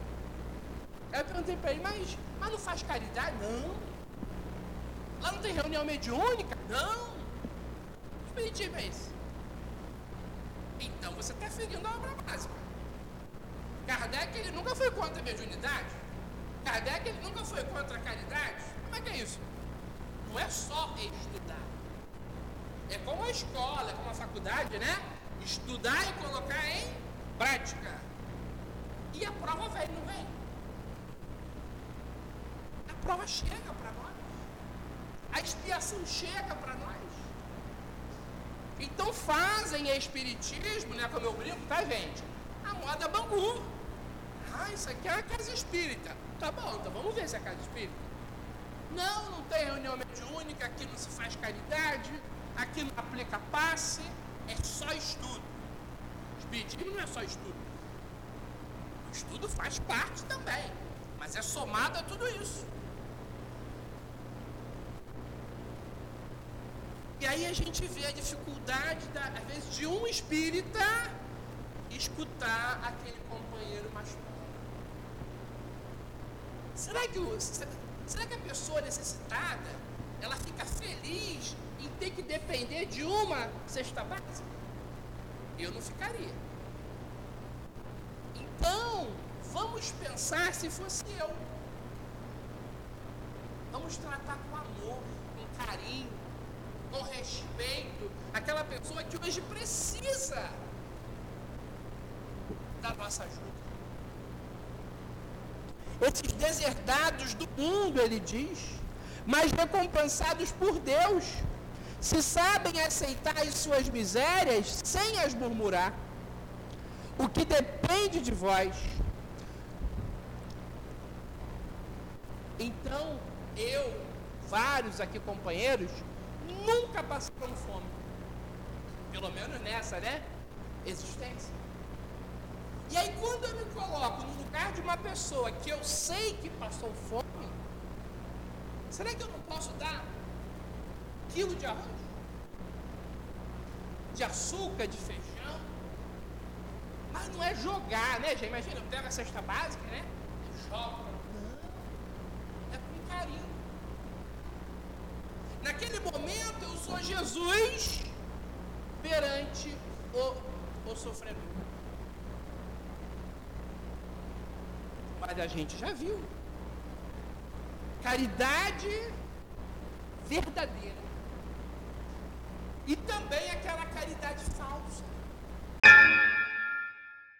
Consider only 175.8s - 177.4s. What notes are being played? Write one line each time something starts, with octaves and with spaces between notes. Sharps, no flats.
F6 G#6 A6 D7 D#7